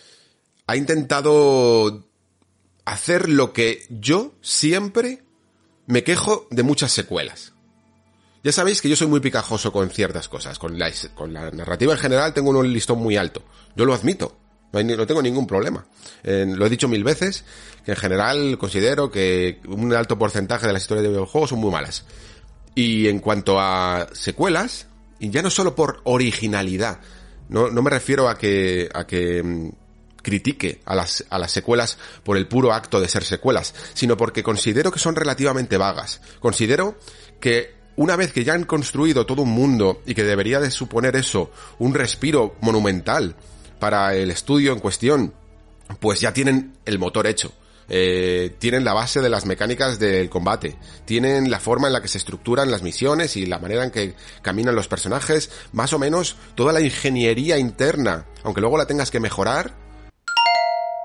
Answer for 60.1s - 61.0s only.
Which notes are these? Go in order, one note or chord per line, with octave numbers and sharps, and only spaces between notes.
F6
A#5
F5
E5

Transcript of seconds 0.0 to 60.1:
ha intentado hacer lo que yo siempre me quejo de muchas secuelas. Ya sabéis que yo soy muy picajoso con ciertas cosas. Con la, con la narrativa en general tengo un listón muy alto. Yo lo admito. No, tengo ningún problema. Lo he dicho mil veces, que en general considero que un alto porcentaje de las historias de videojuegos son muy malas. Y en cuanto a secuelas, y ya no solo por originalidad, no, no me refiero a que, a que mm, critique a las, a las secuelas por el puro acto de ser secuelas, sino porque considero que son relativamente vagas. Considero que una vez que ya han construido todo un mundo y que debería de suponer eso un respiro monumental para el estudio en cuestión, pues ya tienen el motor hecho. Eh, tienen la base de las mecánicas del combate, tienen la forma en la que se estructuran las misiones y la manera en que caminan los personajes, más o menos toda la ingeniería interna, aunque luego la tengas que mejorar,